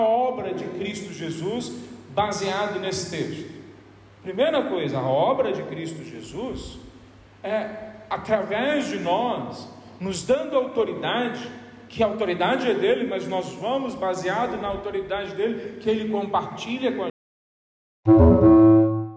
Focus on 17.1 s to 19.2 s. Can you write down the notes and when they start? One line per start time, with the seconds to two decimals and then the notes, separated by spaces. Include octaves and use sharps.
18.07 A2
18.19 E2
18.30 F#3
18.41 A2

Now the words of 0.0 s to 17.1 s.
obra de Cristo Jesus baseado nesse texto? Primeira coisa, a obra de Cristo Jesus é, através de nós, nos dando autoridade, que a autoridade é dele, mas nós vamos baseado na autoridade dele, que ele compartilha com a